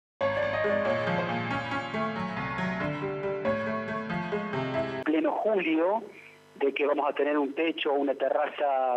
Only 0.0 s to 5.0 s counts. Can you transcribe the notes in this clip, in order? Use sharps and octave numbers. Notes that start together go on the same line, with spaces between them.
G#1 C#5
D5
G#1
D#5
G#3
D5
A#2 C#5
F3
C5
A#2
C#4
C#4
A3
F#3
C2
F#3
D3
G3
G3
A2 C#5
A3
A3
F3
G#3
C3
E4 E5